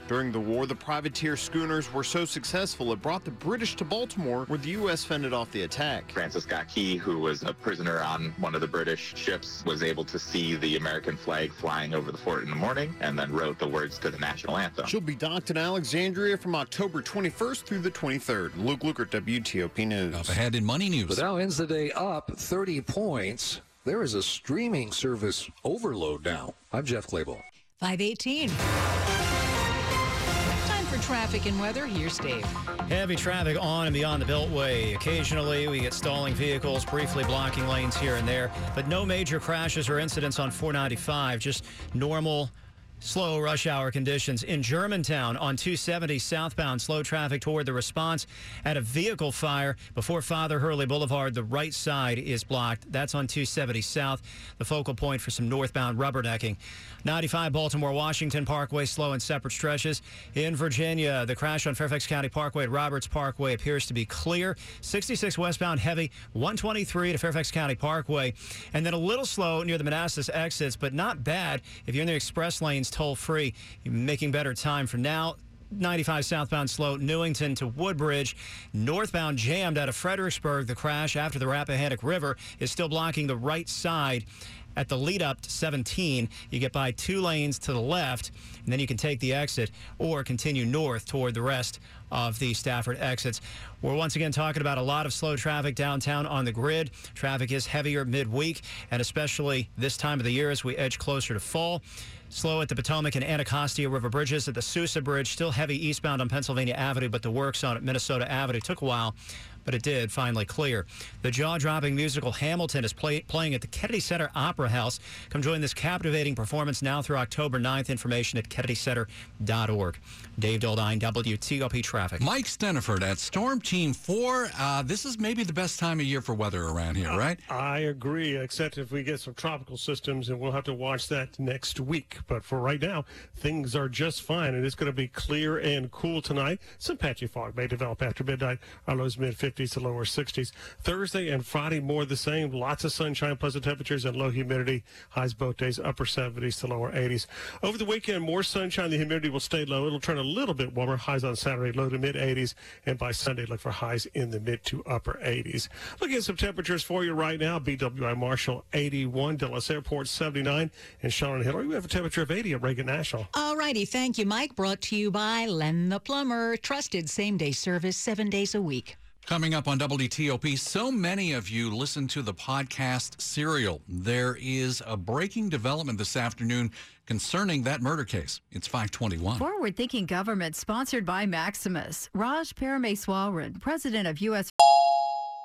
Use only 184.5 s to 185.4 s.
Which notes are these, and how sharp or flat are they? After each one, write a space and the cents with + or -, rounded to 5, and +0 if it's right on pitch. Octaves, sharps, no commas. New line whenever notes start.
F5 -15 G#5 +0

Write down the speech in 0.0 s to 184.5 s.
During the war, the privateer schooners were so successful it brought the British to Baltimore, where the U.S. fended off the attack. Francis Scott Key, who was a prisoner on one of the British ships, was able to see the American flag flying over the fort in the morning and then wrote the words to the national anthem. She'll be docked in Alexandria from October 21st through the 23rd. Luke Lukert, WTOP News. Up ahead in Money News. The Dow ends the day up 30 points. There is a streaming service overload now. I'm Jeff Clabaugh. 518. Traffic and weather. Here's Dave. Heavy traffic on and beyond the Beltway. Occasionally, we get stalling vehicles, briefly blocking lanes here and there, but no major crashes or incidents on 495, just normal Slow rush hour conditions in Germantown on 270 southbound. Slow traffic toward the response at a vehicle fire before Father Hurley Boulevard. The right side is blocked. That's on 270 south, the focal point for some northbound rubbernecking. 95 Baltimore Washington Parkway slow in separate stretches. In Virginia, the crash on Fairfax County Parkway at Roberts Parkway appears to be clear. 66 westbound heavy, 123 to Fairfax County Parkway. And then a little slow near the Manassas exits, but not bad if you're in the express lanes toll free. Making better time for now. 95 southbound slow, Newington to Woodbridge. Northbound jammed out of Fredericksburg. The crash after the Rappahannock River is still blocking the right side at the lead up to 17. You get by two lanes to the left, and then you can take the exit or continue north toward the rest of the Stafford exits. We're once again talking about a lot of slow traffic downtown on the grid. Traffic is heavier midweek, and especially this time of the year as we edge closer to fall. Slow at the Potomac and Anacostia River bridges. At the Sousa Bridge, still heavy eastbound on Pennsylvania Avenue, but the works on Minnesota Avenue took a while but it did finally clear. The jaw dropping musical Hamilton is play, playing at the Kennedy Center Opera House. Come join this captivating performance now through October 9th. Information at kennedycenter.org. Dave Dildine, WTOP Traffic. Mike Stinneford at Storm Team 4. Uh, this is maybe the best time of year for weather around here, right? I agree, except if we get some tropical systems, and we'll have to watch that next week. But for right now, things are just fine. And It is going to be clear and cool tonight. Some patchy fog may develop after midnight. Our lows mid 50s to lower 60s. Thursday and Friday, more the same. Lots of sunshine, pleasant temperatures, and low humidity. Highs both days, upper 70s to lower 80s. Over the weekend, more sunshine. The humidity will stay low. It'll turn a little bit warmer. Highs on Saturday, low to mid 80s. And by Sunday, look for highs in the mid to upper 80s. Looking at some temperatures for you right now. BWI Marshall 81, Dulles Airport 79, and Sean and Hillary. We have a temperature of 80 at Reagan National. All righty. Thank you, Mike. Brought to you by Len the Plumber. Trusted same day service seven days a week. Coming up on WTOP, so many of you listen to the podcast Serial. There is a breaking development this afternoon concerning that murder case. It's 521. Forward Thinking Government, sponsored by Maximus. Raj Parameswaran, president of U.S.